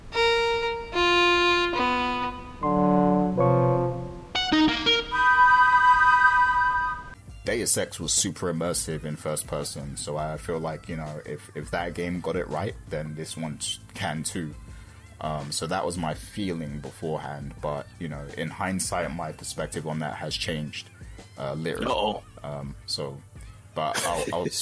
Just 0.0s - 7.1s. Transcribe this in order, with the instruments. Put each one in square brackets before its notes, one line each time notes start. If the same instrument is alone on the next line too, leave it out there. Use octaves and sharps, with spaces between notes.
[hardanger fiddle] A#4
F4
B3
[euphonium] D3 [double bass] F#3 [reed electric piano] C6
[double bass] C3 [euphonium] F3 [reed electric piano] B4 C#5 C#6
[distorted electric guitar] F#5
D#4
A#3
A#4
[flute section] B5 D#6 G6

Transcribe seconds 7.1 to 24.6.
Deus Ex was super immersive in first person. So I feel like you know if if that game got it right, then this one can too. Um, so that was my feeling beforehand, but you know, in hindsight, my perspective on that has changed uh, literally. Um, so, but I'll, I'll